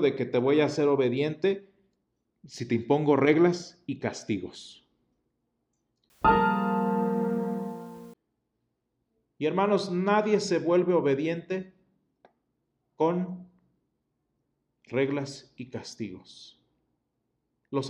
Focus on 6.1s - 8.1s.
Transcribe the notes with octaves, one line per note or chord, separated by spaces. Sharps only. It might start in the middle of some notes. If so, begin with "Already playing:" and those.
F3 G3 A#3 G#4 A#4 A5 D#6 F6